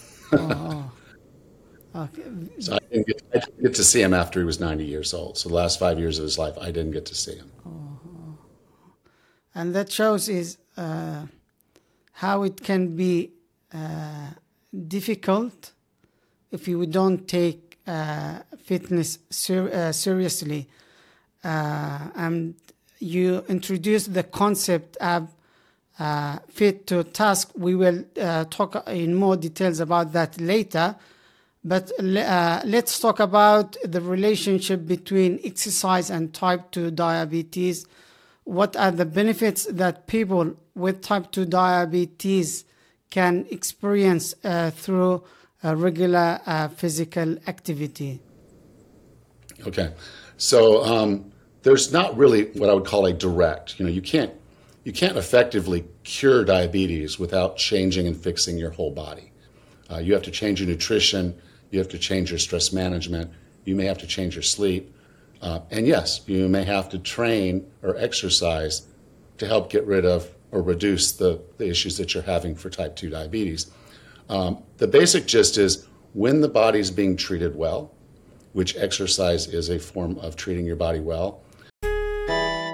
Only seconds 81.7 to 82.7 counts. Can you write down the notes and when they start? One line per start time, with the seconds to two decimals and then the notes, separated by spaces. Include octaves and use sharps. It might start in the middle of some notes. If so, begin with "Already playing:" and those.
81.83 D1 G#4
82.28 E3 G3 B5 A6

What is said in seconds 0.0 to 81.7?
oh, So I didn't, get, I didn't, get, to see him after he was 90 years old. So the last five years of his life, I didn't get to see him. Oh. And that shows is uh, how it can be uh, difficult if you don't take uh, fitness ser- uh, seriously. Uh, and you introduce the concept of fit to task. We will talk in more details about that later. But uh, let's talk about the relationship between exercise and type 2 diabetes. What are the benefits that people with type 2 diabetes can experience uh, through regular uh, physical activity? Okay. So um, there's not really what I would call a direct. You know, you can't you can't effectively cure diabetes without changing and fixing your whole body. Uh, you have to change your nutrition. You have to change your stress management. You may have to change your sleep. Uh, and yes, you may have to train or exercise to help get rid of or reduce the, the issues that you're having for type 2 diabetes. Um, the basic gist is when the body's being treated well, which exercise is a form of treating your body well,